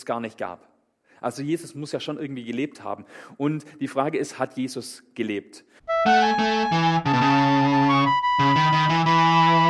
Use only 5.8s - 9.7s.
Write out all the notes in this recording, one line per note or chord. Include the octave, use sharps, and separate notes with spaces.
E5
A3 F#5
G#5
A3
E3
C#3 A5
B2
C#3
A5
C#6
B5
B5
C#3
D#3
D#3
E3
E3 B5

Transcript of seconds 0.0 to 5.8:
gar nicht gab. Also Jesus muss ja schon irgendwie gelebt haben. Und die Frage ist, hat Jesus gelebt?